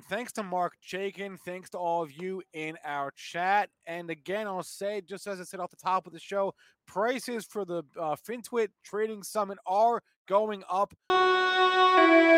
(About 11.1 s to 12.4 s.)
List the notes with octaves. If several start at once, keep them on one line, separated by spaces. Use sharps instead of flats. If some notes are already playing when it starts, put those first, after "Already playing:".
Already playing: F#4
E4